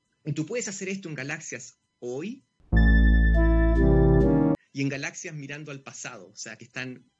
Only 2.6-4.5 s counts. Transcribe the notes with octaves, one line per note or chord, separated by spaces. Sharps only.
A1 A6
E4
C3 E3 G3
D#3 A#3 C#4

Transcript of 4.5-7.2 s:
y en galaxias mirando al pasado, o sea, que están